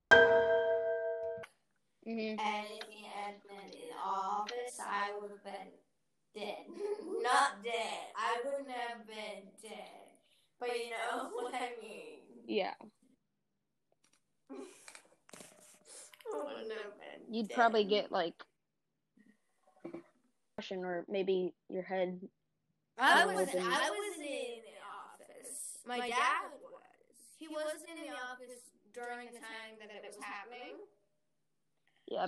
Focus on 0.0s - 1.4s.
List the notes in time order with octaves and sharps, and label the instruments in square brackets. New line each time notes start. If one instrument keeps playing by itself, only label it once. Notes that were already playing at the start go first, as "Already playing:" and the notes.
[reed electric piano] A#4 E5 [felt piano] G6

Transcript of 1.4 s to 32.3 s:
Mm-hmm. And if he had been in the office, I would have been dead. Not dead. I wouldn't have been dead. But you know what I mean. Yeah. I wouldn't have been You'd dead. probably get like or maybe your head. I Or wasn't. open- I wasn't in the office. My dad was. He wasn't in the office during the time that it was happening. Yeah,